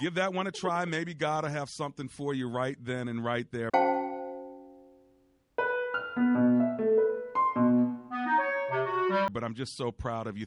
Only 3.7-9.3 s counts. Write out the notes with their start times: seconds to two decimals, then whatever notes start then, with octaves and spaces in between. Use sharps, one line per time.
3.73 C#4 F#4 C5 F5 G5 A5
5.58 B4
5.94 F6
6.16 B3
6.35 B2
6.60 E5
6.79 A3
6.98 B4
7.35 C6
7.56 B2
8.11 B3
8.26 D#4
8.39 C#5
8.70 C3
8.85 F#4
9.10 G3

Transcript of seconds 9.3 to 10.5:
But I'm just so proud of you.